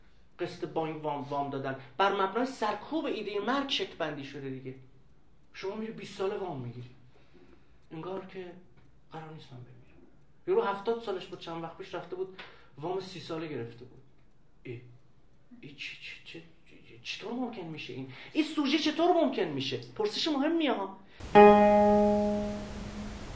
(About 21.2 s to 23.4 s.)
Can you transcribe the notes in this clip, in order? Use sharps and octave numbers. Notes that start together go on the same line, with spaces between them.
G#3 G#4